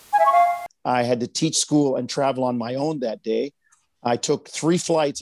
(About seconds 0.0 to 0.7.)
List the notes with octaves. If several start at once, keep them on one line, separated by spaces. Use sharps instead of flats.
G#5
E5
C#6
F5